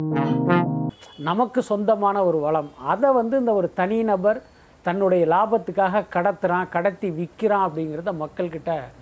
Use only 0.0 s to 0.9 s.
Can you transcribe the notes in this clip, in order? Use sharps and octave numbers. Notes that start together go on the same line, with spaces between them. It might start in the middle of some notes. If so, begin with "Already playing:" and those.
Already playing: D#3
C#3 A#3
C3
F3 A#3
D#3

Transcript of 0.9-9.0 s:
நமக்கு சொந்தமான ஒரு வளம். அதை வந்து இந்த ஒரு தனிநபர் தன்னுடைய லாபத்துக்காக கடத்துறான் கடத்தி விற்கிறான் அப்படிங்கிறத மக்கள்கிட்ட